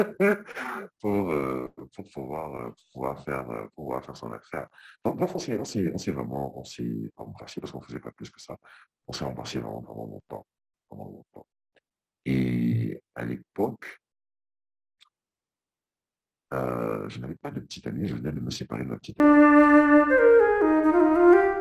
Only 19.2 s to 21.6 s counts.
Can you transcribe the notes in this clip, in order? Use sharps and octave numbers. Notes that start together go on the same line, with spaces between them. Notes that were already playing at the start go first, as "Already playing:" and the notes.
Already playing: D4
C5
A#4
G#4
D#4
D#4
F4
D#4
F4
G4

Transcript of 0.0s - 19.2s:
pour, euh, pour, pouvoir, euh, pouvoir, faire, euh, pouvoir faire son affaire. Donc, bref, on s'est, vraiment, on embrassé parce qu'on faisait pas plus que ça. On s'est embrassé vraiment longtemps. Vraiment longtemps. Et à l'époque, euh, je n'avais pas de petite amie, je venais de me séparer de ma petite